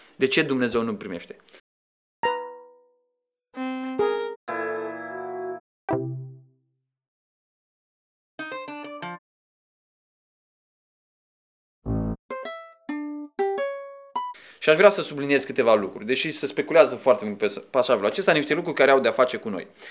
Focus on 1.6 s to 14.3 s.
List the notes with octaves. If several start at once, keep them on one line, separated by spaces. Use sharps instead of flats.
B4 A#5
C4
G#4 A#4
A#2 E3 E4 A4
F#4
C3 E4 G4
D#4
C5
D4
D5
F3
A1
C5
E5
D4
G4
C#5
B5